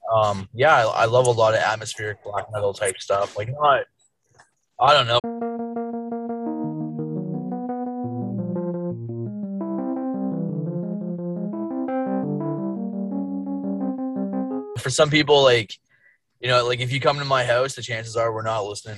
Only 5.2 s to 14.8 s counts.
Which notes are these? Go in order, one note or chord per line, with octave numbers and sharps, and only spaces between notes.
A#3
A#3
A#3
A#3
A#3
A#3
A#3
D#4
D#3
A#3
D#3
F#3
B3
B3
B3
B3
A#2
G3
F3
F3
F3
A#2
A#2
G#3
G3
E4
C4
C4
G3
E3
D3
F3
G#3
F3
F3
G#3
E4
C4
C4
G3
D3
E4
G3
A#3
G3
C#4
G3
C#4
G3
C4
C4
G3
C4
G#4